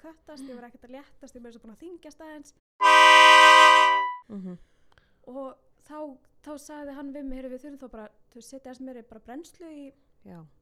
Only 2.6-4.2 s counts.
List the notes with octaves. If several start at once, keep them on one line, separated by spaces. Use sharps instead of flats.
D#4 G4 C5 B5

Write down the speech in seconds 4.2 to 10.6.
Mm og þá, þá sagði hann við mig "Heyrðu, við þurfum þá bara, þú setja þess meiri bara brennslu í já,